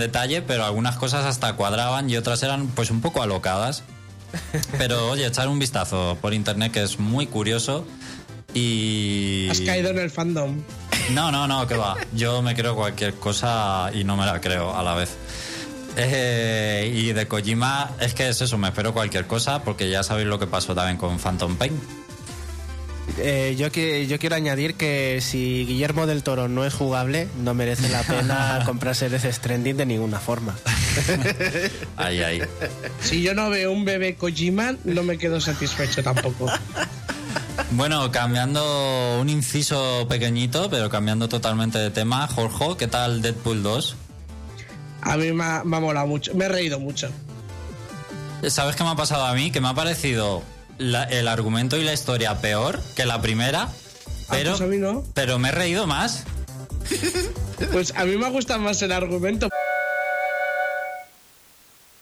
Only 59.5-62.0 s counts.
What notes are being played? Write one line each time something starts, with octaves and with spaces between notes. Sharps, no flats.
C#5 D5 F#5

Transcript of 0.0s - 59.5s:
detalle, pero algunas cosas hasta cuadraban y otras eran pues un poco alocadas. Pero oye, echar un vistazo por internet que es muy curioso. Y. Has caído en el fandom. No, no, no, que va. Yo me creo cualquier cosa y no me la creo a la vez. Eh, y de Kojima, es que es eso, me espero cualquier cosa porque ya sabéis lo que pasó también con Phantom Pain. Eh, yo, que, yo quiero añadir que si Guillermo del Toro no es jugable, no merece la pena comprarse Death Stranding de ninguna forma. Ahí, ahí. Si yo no veo un bebé Kojima, no me quedo satisfecho tampoco. Bueno, cambiando un inciso pequeñito, pero cambiando totalmente de tema, Jorge, ¿qué tal Deadpool 2? A mí me ha, me ha molado mucho, me he reído mucho. ¿Sabes qué me ha pasado a mí? Que me ha parecido la- el argumento y la historia peor que la primera, pero, pues a mí no. pero me he reído más. Pues a mí me gusta más el argumento,